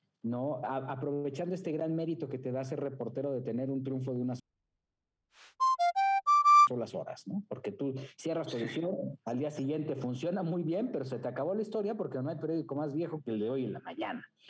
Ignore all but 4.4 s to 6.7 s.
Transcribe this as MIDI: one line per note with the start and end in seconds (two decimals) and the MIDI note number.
5.60 5.74 84
5.79 5.90 77
5.96 6.18 79
6.27 6.44 86
6.44 6.64 86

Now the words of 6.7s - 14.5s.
solas horas, ¿no? Porque tú cierras tu edición, al día siguiente funciona muy bien, pero se te acabó la historia porque no hay periódico más viejo que el de hoy en la mañana.